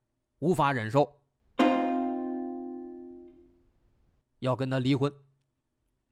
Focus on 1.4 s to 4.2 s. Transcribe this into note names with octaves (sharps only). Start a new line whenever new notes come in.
C4 D#4 F4 C5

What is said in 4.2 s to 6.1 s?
要跟他离婚。